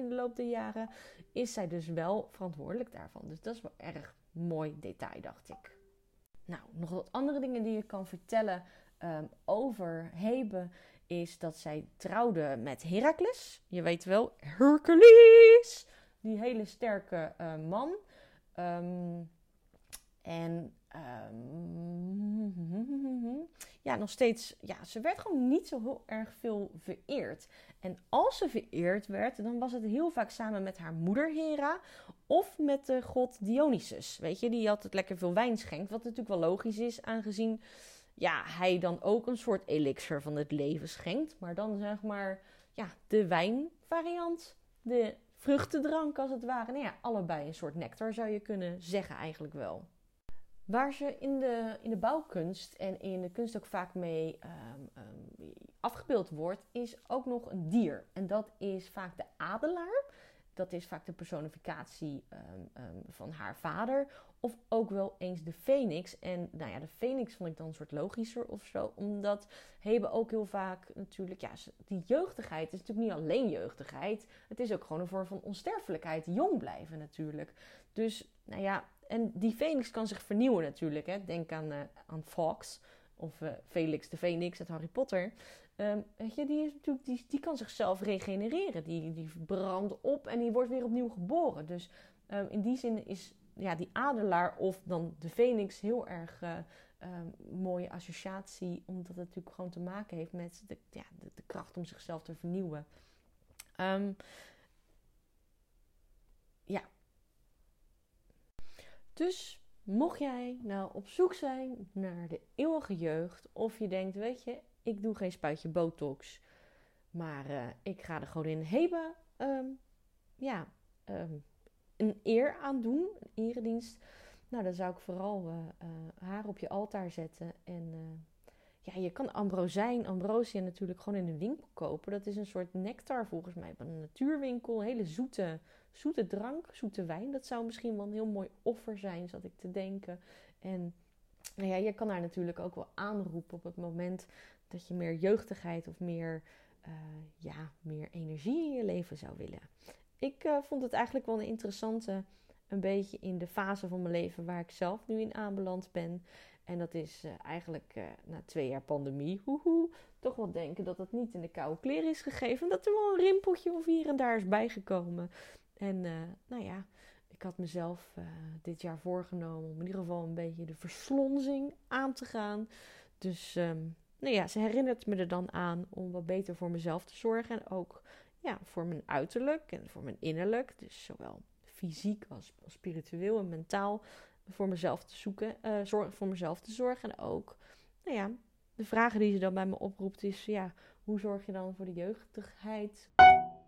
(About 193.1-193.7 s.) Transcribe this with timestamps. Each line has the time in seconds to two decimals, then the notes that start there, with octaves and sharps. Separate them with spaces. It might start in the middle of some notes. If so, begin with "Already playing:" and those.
193.19 F#5